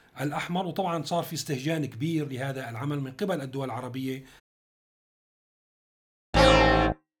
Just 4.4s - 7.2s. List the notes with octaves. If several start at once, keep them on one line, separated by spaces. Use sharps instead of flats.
A1 D#2 C4 C#4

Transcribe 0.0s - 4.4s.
الأحمر وطبعا صار في استهجان كبير لهذا العمل من قبل الدول العربية